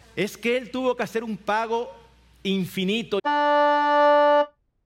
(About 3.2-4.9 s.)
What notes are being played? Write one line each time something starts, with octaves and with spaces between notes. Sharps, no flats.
D4 D5